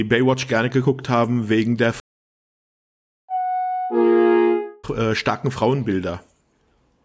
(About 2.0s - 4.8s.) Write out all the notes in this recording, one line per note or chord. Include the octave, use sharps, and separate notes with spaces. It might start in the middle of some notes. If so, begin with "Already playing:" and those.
F#5
A#3 F4 G#4